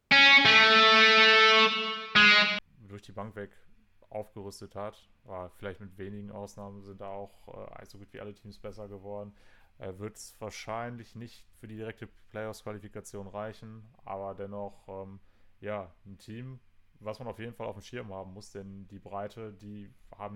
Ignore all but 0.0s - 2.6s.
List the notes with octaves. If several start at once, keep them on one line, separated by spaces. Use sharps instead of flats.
C#4
A3
G#3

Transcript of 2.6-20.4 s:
durch die Bank weg aufgerüstet hat. Aber vielleicht mit wenigen Ausnahmen sind da auch äh, so gut wie alle Teams besser geworden. Äh, Wird es wahrscheinlich nicht für die direkte Playoffs-Qualifikation reichen, aber dennoch, ähm, ja, ein Team, was man auf jeden Fall auf dem Schirm haben muss, denn die Breite, die haben